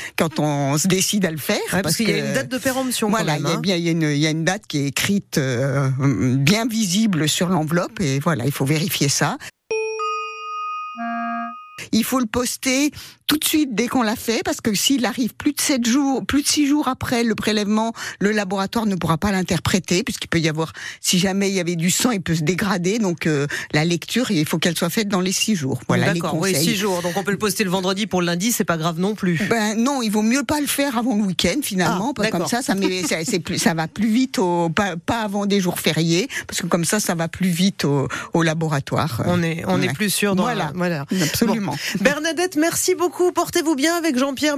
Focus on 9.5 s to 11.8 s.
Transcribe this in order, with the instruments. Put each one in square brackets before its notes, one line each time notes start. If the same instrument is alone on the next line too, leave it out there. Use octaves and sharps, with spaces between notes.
[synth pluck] A4 [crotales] D#7
[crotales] D#6
[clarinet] A#3